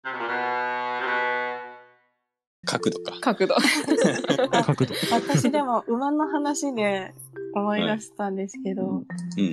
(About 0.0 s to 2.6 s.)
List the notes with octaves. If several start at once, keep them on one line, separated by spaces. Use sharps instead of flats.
C3
B2
A#2
B2
C3
B2